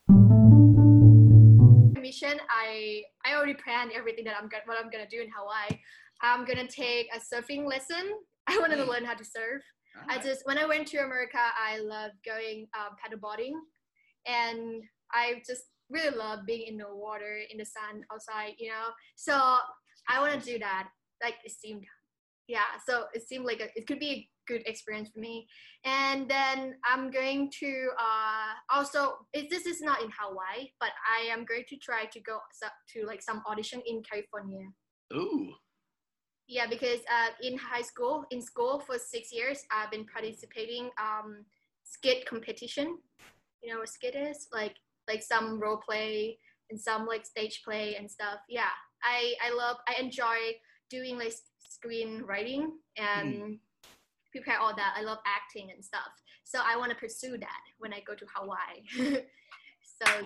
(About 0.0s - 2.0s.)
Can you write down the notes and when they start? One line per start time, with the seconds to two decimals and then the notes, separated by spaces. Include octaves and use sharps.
0.09 G3
0.15 A2
0.30 A3
0.44 A2
0.51 D4
0.73 A2 D4
1.01 A2
1.30 A2
1.59 B2